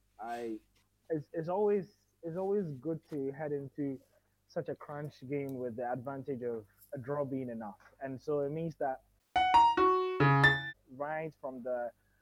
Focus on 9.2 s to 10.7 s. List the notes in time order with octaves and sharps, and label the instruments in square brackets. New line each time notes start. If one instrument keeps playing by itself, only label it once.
[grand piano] F#5
A#5
F#4
C#3
A6